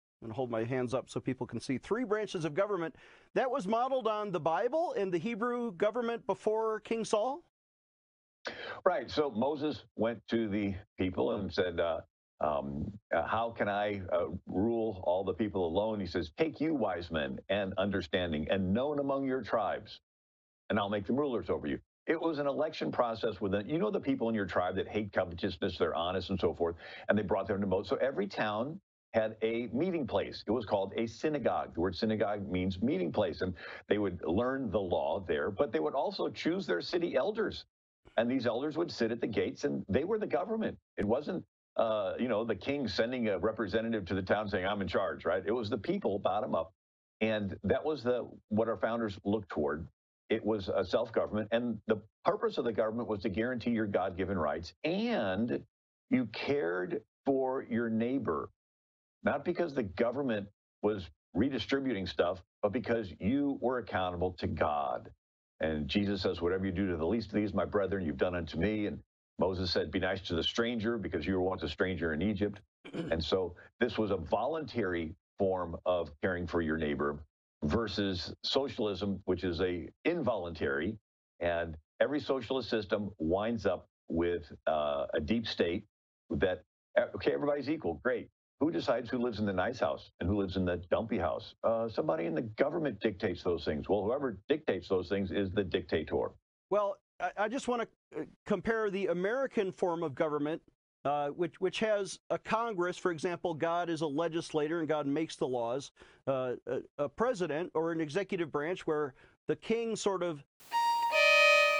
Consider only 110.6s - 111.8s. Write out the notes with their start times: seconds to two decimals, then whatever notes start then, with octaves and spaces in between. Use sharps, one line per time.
110.71 A#5
111.12 D5 D#5